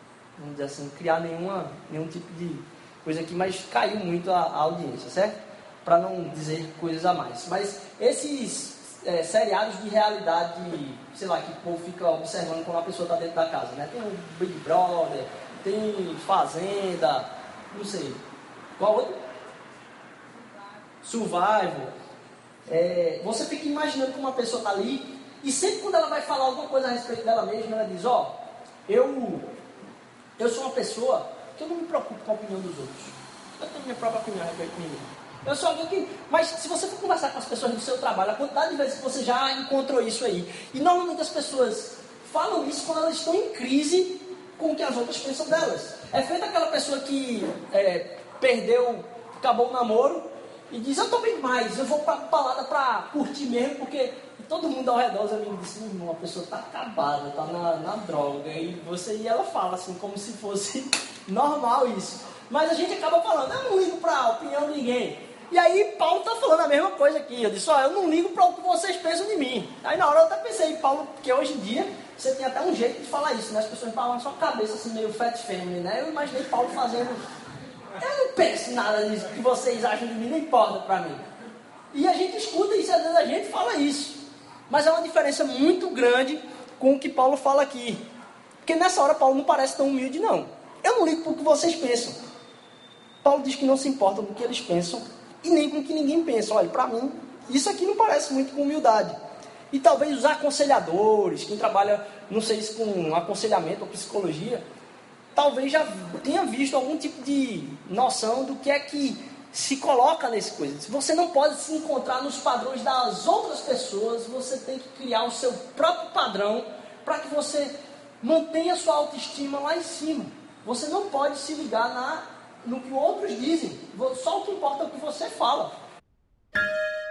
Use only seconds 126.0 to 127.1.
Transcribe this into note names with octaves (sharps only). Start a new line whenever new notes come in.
D#5 F6 G#6 A6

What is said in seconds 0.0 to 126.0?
vamos dizer assim, criar nenhuma, nenhum tipo de coisa aqui, mas caiu muito a, a audiência, certo? Para não dizer coisas a mais. Mas esses é, seriados de realidade, sei lá, que o povo fica observando quando a pessoa está dentro da casa, né? Tem o Big Brother, tem Fazenda, não sei. Qual outro? survival, é, você fica imaginando que uma pessoa está ali e sempre quando ela vai falar alguma coisa a respeito dela mesma, ela diz, ó, oh, eu, eu sou uma pessoa que eu não me preocupo com a opinião dos outros. Eu tenho minha própria opinião a respeito de mim. Eu sou alguém que. Mas se você for conversar com as pessoas do seu trabalho, a quantidade de vezes que você já encontrou isso aí. E normalmente as pessoas falam isso quando elas estão em crise com o que as outras pensam delas. É feito aquela pessoa que é, perdeu, acabou o namoro, e diz, eu estou bem mais, eu vou para balada para curtir mesmo, porque todo mundo ao redor, os amigos dizem, irmão, a pessoa está acabada, está na, na droga, e você e ela fala assim, como se fosse normal isso. Mas a gente acaba falando, eu não ligo a opinião de ninguém. E aí Paulo está falando a mesma coisa aqui. Eu disse, ó, eu não ligo para o que vocês pensam de mim. Aí na hora eu até pensei, Paulo, porque hoje em dia você tem até um jeito de falar isso, né? As pessoas falam na sua cabeça assim, meio fat family, né? Eu imaginei Paulo fazendo eu não penso nada nisso que vocês acham de mim, não importa para mim. E a gente escuta isso, às vezes a gente fala isso. Mas é uma diferença muito grande com o que Paulo fala aqui. Porque nessa hora Paulo não parece tão humilde, não. Eu não ligo para o que vocês pensam. Paulo diz que não se importa com o que eles pensam e nem com o que ninguém pensa. Olha, para mim, isso aqui não parece muito com humildade. E talvez os aconselhadores, quem trabalha, não sei se com aconselhamento ou psicologia, talvez já tenha visto algum tipo de noção do que é que se coloca nesse coisa. Você não pode se encontrar nos padrões das outras pessoas, você tem que criar o seu próprio padrão para que você mantenha sua autoestima lá em cima. Você não pode se ligar na, no que outros dizem. Só o que importa é o que você fala.